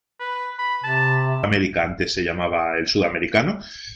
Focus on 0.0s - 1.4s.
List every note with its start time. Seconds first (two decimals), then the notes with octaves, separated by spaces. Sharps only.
0.20 B4
0.59 B5
0.84 C3 A5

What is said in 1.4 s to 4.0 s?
América antes se llamaba el sudamericano,